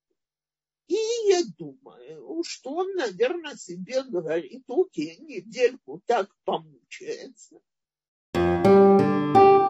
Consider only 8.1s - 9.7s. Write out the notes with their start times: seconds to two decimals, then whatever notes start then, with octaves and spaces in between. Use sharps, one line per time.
8.35 F2
8.64 G3
8.99 D3
9.35 G4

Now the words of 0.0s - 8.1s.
И я думаю, что он, наверное, себе говорит, окей, недельку так помучается